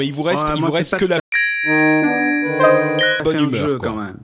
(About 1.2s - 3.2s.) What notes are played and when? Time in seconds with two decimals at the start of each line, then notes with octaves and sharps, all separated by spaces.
1.32 G#6 A#6 D7
1.66 D#3 D#4
2.02 B3 D4
2.43 D3 D#3 B4
2.59 C5 D#5
2.99 F#6 A#6 G7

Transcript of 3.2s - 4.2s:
bonne humeur. jeu, quoi. quand même.